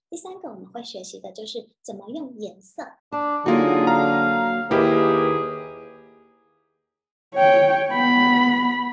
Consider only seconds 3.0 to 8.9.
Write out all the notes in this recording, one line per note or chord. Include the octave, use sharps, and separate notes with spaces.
D4 A5
D3 F#3 A#3 D#4 F4 F#4 G#4
F5 A#5
D#2 A#3 E4 G4 G#4 B4
C#5 G5
B3 B5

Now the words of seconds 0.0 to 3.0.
第三个我们会学习的就是怎么用颜色